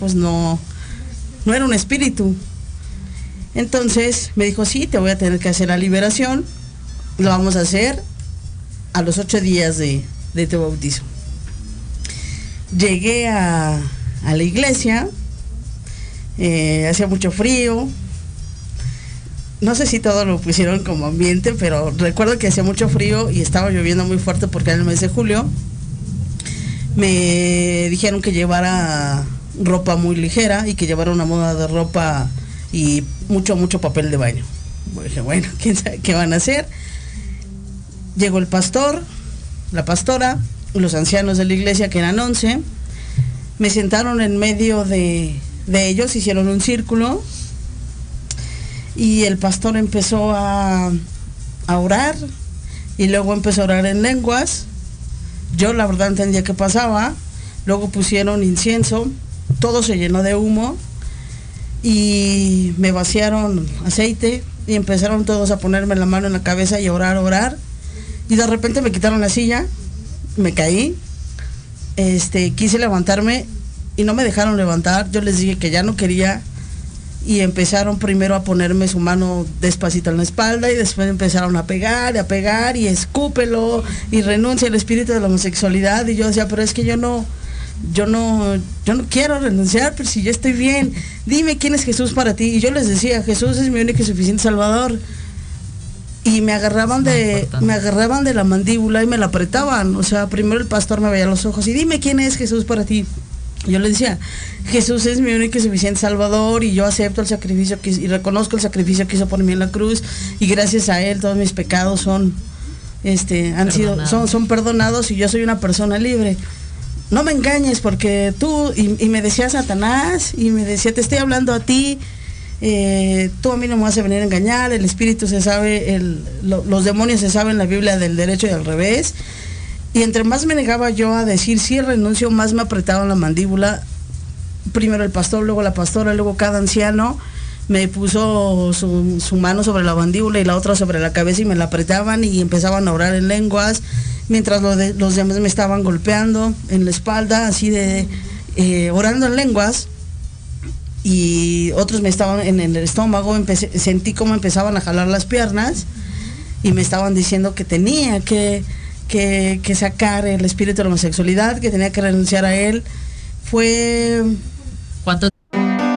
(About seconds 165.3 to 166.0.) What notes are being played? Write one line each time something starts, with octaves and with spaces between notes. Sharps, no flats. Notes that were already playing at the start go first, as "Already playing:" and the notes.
G3 B3 D#4 G4 C5 F5
B3 D4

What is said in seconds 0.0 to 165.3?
pues no, no era un espíritu. Entonces me dijo, sí, te voy a tener que hacer la liberación. Lo vamos a hacer a los ocho días de, de tu bautizo. Llegué a, a la iglesia, eh, hacía mucho frío. No sé si todo lo pusieron como ambiente, pero recuerdo que hacía mucho frío y estaba lloviendo muy fuerte porque era el mes de julio. Me dijeron que llevara ropa muy ligera y que llevara una moda de ropa y mucho, mucho papel de baño. Dije, bueno, ¿quién sabe qué van a hacer? Llegó el pastor, la pastora, los ancianos de la iglesia, que eran 11, me sentaron en medio de, de ellos, hicieron un círculo y el pastor empezó a, a orar y luego empezó a orar en lenguas. Yo la verdad entendía qué pasaba. Luego pusieron incienso, todo se llenó de humo y me vaciaron aceite y empezaron todos a ponerme la mano en la cabeza y a orar, orar. Y de repente me quitaron la silla, me caí, este, quise levantarme y no me dejaron levantar. Yo les dije que ya no quería y empezaron primero a ponerme su mano despacito en la espalda y después empezaron a pegar y a pegar y escúpelo y renuncia al espíritu de la homosexualidad y yo decía, pero es que yo no, yo no, yo no quiero renunciar, pero si yo estoy bien, dime quién es Jesús para ti. Y yo les decía, Jesús es mi único y suficiente Salvador. Y me agarraban de, me agarraban de la mandíbula y me la apretaban. O sea, primero el pastor me veía los ojos y dime quién es Jesús para ti. Yo le decía, Jesús es mi único y suficiente Salvador y yo acepto el sacrificio que, y reconozco el sacrificio que hizo por mí en la cruz y gracias a él todos mis pecados son, este, han sido, Perdonados. son, son perdonados y yo soy una persona libre no me engañes porque tú, y, y me decía Satanás, y me decía, te estoy hablando a ti, eh, tú a mí no me vas a venir a engañar, el espíritu se sabe, el, lo- los demonios se saben la Biblia del derecho y al revés. Y entre más me negaba yo a decir sí renuncio, más me apretaban la mandíbula. Primero el pastor, luego la pastora, luego cada anciano me puso su, su mano sobre la mandíbula y la otra sobre la cabeza y me la apretaban y empezaban a orar en lenguas mientras los demás me estaban golpeando en la espalda, así de eh, orando en lenguas, y otros me estaban en el estómago, sentí como empezaban a jalar las piernas y me estaban diciendo que tenía que, que, sacar el espíritu de la homosexualidad, que tenía que renunciar a él. Fue... ¿Cuánto